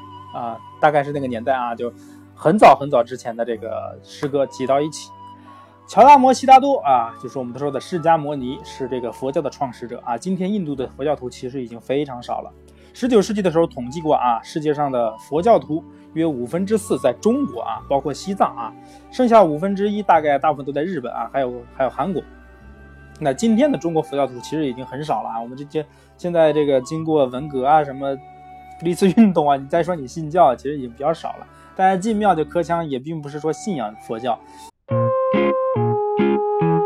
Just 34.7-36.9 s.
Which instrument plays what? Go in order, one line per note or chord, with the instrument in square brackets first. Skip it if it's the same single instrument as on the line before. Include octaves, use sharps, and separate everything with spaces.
[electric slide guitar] A#2 [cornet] C5
[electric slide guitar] G#3 C#4 F4
[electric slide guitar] A#2 [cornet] G#4
[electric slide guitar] G#3 C#4 F4
E3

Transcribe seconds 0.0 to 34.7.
啊，大概是那个年代啊，就很早很早之前的这个诗歌集到一起。乔达摩悉达多啊，就是我们说的释迦摩尼，是这个佛教的创始者啊。今天印度的佛教徒其实已经非常少了。十九世纪的时候统计过啊，世界上的佛教徒。约五分之四在中国啊，包括西藏啊，剩下五分之一大概大部分都在日本啊，还有还有韩国。那今天的中国佛教徒其实已经很少了啊。我们这些现在这个经过文革啊，什么历次运动啊，你再说你信教，其实已经比较少了。大家进庙就磕枪，也并不是说信仰佛教、